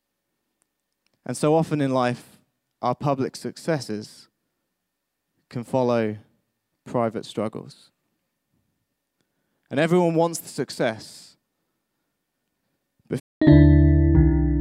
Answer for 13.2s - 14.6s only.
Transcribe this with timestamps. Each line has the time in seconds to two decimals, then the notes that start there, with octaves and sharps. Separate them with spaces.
13.41 D#4
13.47 D#2 D3 D4 E4
14.15 C2 C3 D#3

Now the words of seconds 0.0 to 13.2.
And so often in life, our public successes can follow private struggles. And everyone wants the success, but